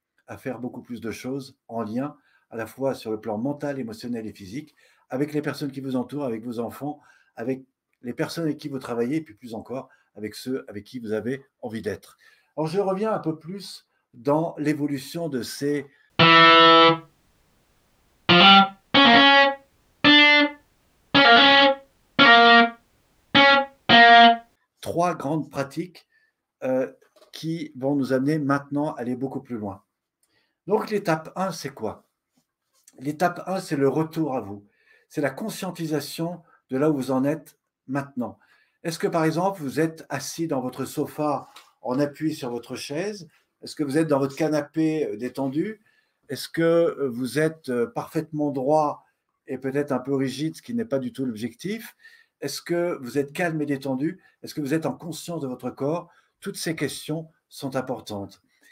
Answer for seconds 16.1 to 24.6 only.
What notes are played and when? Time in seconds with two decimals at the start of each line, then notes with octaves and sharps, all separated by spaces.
16.20 E3
18.30 F3
18.40 G3
18.95 C#4
19.05 A#3
19.13 C#4
20.05 D4
21.15 C#4
21.25 A#3
21.36 C#4
22.19 C#4
22.25 A#3
23.35 C#4
23.90 A#3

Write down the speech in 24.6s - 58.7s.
trois grandes pratiques euh, qui vont nous amener maintenant à aller beaucoup plus loin. Donc l'étape 1, c'est quoi? L'étape 1, c'est le retour à vous. C'est la conscientisation de là où vous en êtes maintenant. Est-ce que par exemple, vous êtes assis dans votre sofa en appui sur votre chaise? Est-ce que vous êtes dans votre canapé euh, détendu? Est-ce que euh, vous êtes parfaitement droit et peut-être un peu rigide, ce qui n'est pas du tout l'objectif? Est-ce que vous êtes calme et détendu? Est-ce que vous êtes en conscience de votre corps? Toutes ces questions sont importantes.